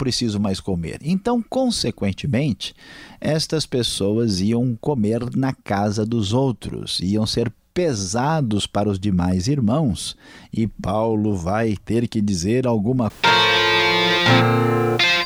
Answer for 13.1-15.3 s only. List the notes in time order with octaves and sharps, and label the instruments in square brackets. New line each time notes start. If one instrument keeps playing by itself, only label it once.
[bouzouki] A2 A#4 [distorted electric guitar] F3 C5
[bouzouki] A#2 D3 C4
[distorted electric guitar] F4 C5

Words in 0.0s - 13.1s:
preciso mais comer. Então, consequentemente, estas pessoas iam comer na casa dos outros, iam ser pesados para os demais irmãos, e Paulo vai ter que dizer alguma